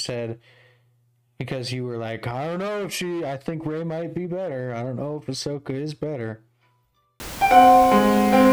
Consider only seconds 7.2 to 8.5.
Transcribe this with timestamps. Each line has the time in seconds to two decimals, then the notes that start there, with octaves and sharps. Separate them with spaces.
7.41 G5
7.51 C4 F#5
7.91 G#3
8.32 C4 G5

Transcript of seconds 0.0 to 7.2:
said, because you were like, I don't know if she, I think Rey might be better. I don't know if Ahsoka is better.